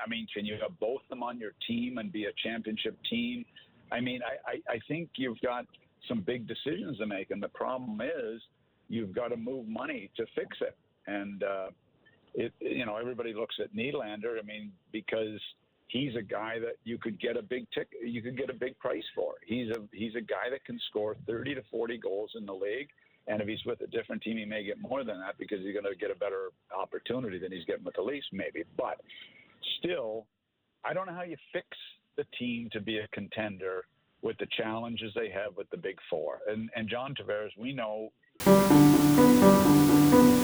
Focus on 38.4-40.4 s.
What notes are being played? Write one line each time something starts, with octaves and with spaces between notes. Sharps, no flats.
G3
D3
D3
B3
G3
D3
D3
B3